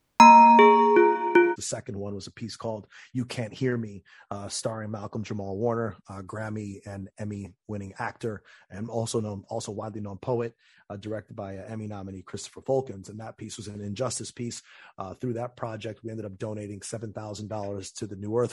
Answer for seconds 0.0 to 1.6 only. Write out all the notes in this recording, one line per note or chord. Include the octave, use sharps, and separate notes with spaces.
A#3 A#5
G#4
F4
F4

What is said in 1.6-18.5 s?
The second one was a piece called "You Can't Hear Me," uh, starring Malcolm Jamal Warner, uh, Grammy and Emmy-winning actor, and also known, also widely known poet, uh, directed by uh, Emmy nominee Christopher Fulkins. And that piece was an injustice piece. Uh, through that project, we ended up donating seven thousand dollars to the New Earth